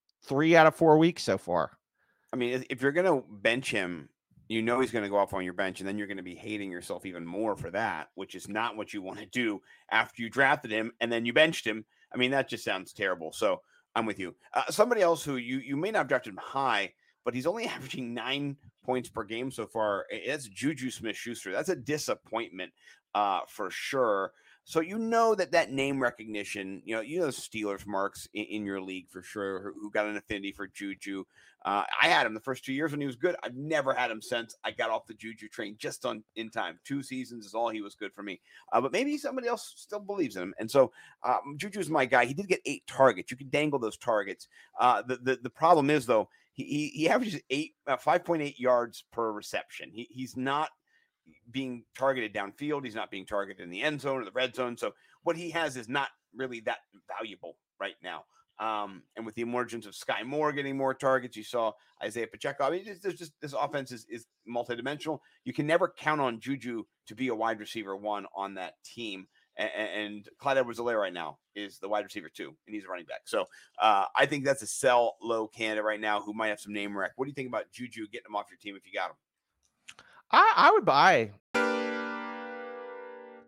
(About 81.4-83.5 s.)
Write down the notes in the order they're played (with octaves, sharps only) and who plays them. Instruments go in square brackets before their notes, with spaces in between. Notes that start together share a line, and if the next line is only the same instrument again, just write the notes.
[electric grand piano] A#3 D4 G4 B4 F6 D7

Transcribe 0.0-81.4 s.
three out of four weeks so far I mean, if- you're going to bench him, you know he's going to go off on your bench, and then you're going to be hating yourself even more for that, which is not what you want to do after you drafted him and then you benched him. I mean, that just sounds terrible. So I'm with you. Uh, somebody else who you you may not have drafted him high, but he's only averaging nine points per game so far. That's Juju Smith Schuster. That's a disappointment uh, for sure. So you know that that name recognition, you know, you know Steelers marks in, in your league for sure, who, got an affinity for Juju. Uh, I had him the first two years when he was good. I've never had him since I got off the Juju train just on in time. Two seasons is all he was good for me. Uh, but maybe somebody else still believes in him. And so um, Juju's my guy. He did get eight targets. You can dangle those targets. Uh, the, the the problem is though he he, averages eight uh, five point eight yards per reception. He, he's not being targeted downfield. He's not being targeted in the end zone or the red zone. So what he has is not really that valuable right now. Um, and with the emergence of Skyy Moore getting more targets, you saw Isaiah Pacheco. I mean, there's just this offense is, is multidimensional. You can never count on Juju to be a wide receiver one on that team. And, and Clyde Edwards-Helaire right now is the wide receiver two, and he's a running back. So uh, I think that's a sell low candidate right now who might have some name rec. What do you think about Juju getting him off your team if you got him? I, I would buy.